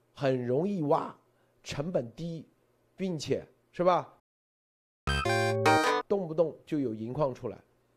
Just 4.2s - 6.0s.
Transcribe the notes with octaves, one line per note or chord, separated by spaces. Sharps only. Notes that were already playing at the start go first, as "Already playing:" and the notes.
C#2 D#6 E6 G6
A2 F4 G4 C#5 G5
D#3 D#5 G5
D3 B3